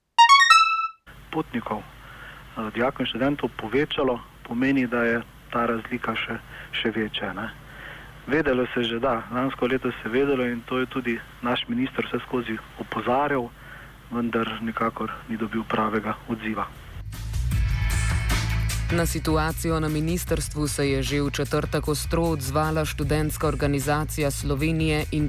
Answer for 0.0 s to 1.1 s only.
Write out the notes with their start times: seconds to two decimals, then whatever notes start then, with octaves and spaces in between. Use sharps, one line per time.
0.18 A#5
0.29 C#6
0.40 A#6
0.50 E6